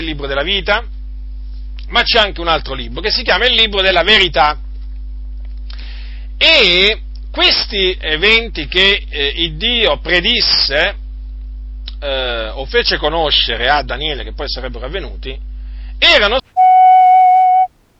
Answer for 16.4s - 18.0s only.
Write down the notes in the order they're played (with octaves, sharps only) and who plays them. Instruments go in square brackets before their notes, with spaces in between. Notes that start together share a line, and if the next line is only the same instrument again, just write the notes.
[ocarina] F#5